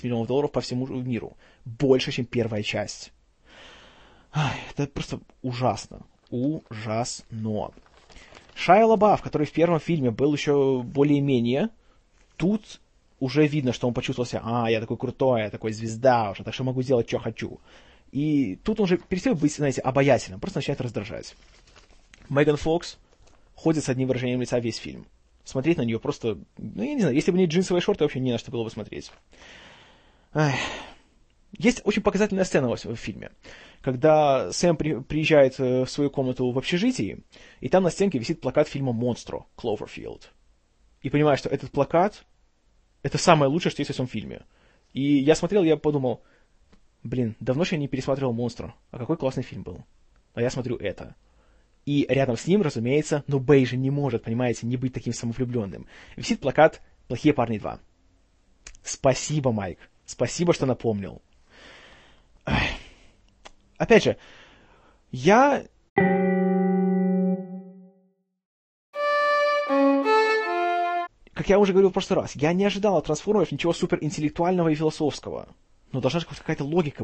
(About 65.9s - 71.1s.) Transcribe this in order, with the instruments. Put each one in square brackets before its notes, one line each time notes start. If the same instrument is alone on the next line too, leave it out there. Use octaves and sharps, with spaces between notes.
[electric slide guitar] F#3 G4
[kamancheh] D5
C#4
A4
F4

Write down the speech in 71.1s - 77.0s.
как я уже говорил в прошлый раз, я не ожидал от трансформеров ничего суперинтеллектуального и философского. Но должна же какая-то логика